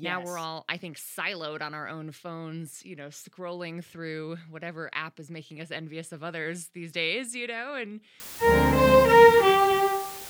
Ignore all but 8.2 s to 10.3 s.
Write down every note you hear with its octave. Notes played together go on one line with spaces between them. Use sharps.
D2 D3 F3 G#3 C4 A#4
C5
A#4
G4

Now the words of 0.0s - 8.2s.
Now we're all, I think, siloed on our own phones, you know, scrolling through whatever app is making us envious of others these days, you know, and